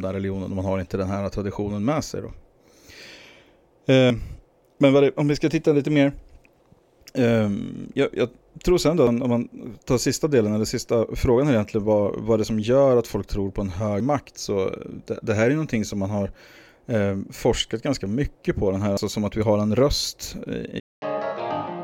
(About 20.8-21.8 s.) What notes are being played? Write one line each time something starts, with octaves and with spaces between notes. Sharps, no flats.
D3 G#3 C#5 D#5
A#4 C#5 E5
A#2 G#3 A#3
G#1 D4 D#5 G5
F3